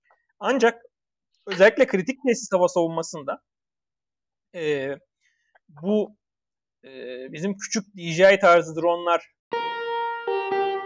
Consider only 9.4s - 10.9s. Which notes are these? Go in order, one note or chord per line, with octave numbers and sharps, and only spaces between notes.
A#4
G4
G4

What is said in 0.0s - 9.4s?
Ancak özellikle kritik tesis hava savunmasında e, bu e, bizim küçük DJI tarzı dronlar